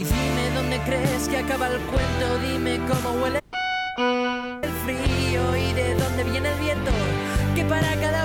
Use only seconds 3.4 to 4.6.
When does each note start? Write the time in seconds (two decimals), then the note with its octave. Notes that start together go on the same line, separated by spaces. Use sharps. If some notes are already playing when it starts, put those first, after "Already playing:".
3.53 F#5
3.97 B3 B4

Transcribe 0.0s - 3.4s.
dime dónde crees que acaba el cuento, dime cómo huele